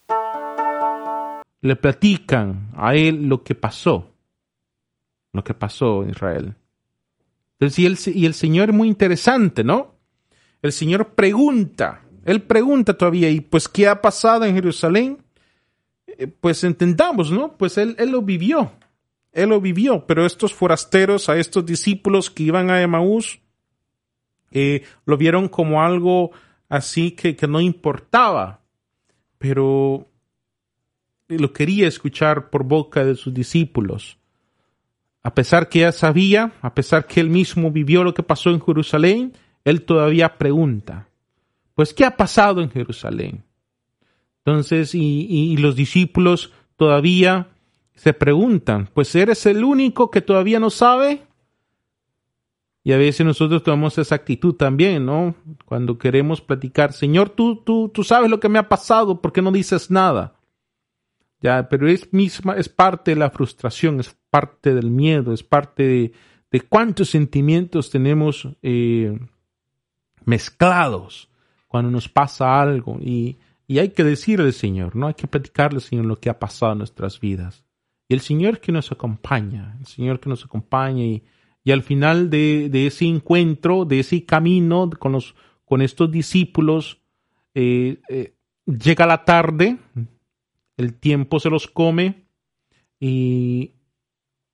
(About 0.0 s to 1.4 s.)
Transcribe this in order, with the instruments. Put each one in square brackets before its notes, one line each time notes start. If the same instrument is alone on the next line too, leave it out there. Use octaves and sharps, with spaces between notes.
[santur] A3 A4
D4
D4 A4
A3
A3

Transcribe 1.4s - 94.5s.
le platican a él lo que pasó, lo que pasó en Israel. Entonces, y el, y el Señor es muy interesante, ¿no? El Señor pregunta, Él pregunta todavía, ¿y pues qué ha pasado en Jerusalén? Eh, Pues entendamos, ¿no? Pues Él, él lo vivió, Él lo vivió, pero estos forasteros, a estos discípulos que iban a Emaús, eh, lo vieron como algo así que, que no importaba, pero lo quería escuchar por boca de sus discípulos. A pesar que ya sabía, a pesar que él mismo vivió lo que pasó en Jerusalén, él todavía pregunta. pues, ¿qué ha pasado en Jerusalén? Entonces, y, y los discípulos todavía se preguntan, pues, ¿eres el único que todavía no sabe? Y a veces nosotros tomamos esa actitud también, ¿no? Cuando queremos platicar, Señor, tú, tú, tú sabes lo que me ha pasado, ¿por qué no dices nada? Ya, pero es misma, es parte de la frustración, es parte del miedo, es parte de, de cuántos sentimientos tenemos eh, mezclados cuando nos pasa algo. Y, y hay que decirle al Señor, ¿no? Hay que platicarle al Señor lo que ha pasado en nuestras vidas. Y el Señor que nos acompaña, el Señor que nos acompaña y, y al final de, ese encuentro, de ese camino con, los, con estos discípulos, eh, eh, llega la tarde, el tiempo se los come y,